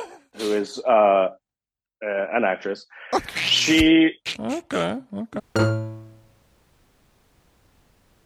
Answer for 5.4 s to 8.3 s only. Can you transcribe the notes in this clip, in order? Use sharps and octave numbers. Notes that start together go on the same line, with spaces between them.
A2 F6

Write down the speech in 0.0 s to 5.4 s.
who is uh, uh an actress she Okay, okay.